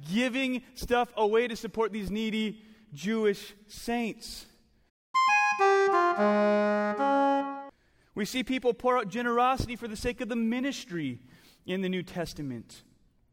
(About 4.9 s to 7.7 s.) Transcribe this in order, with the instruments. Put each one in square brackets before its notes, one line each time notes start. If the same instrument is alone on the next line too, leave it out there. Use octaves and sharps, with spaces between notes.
[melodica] C6
G#5
G4
F4
G#3
C#4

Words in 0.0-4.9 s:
giving stuff away to support these needy Jewish saints.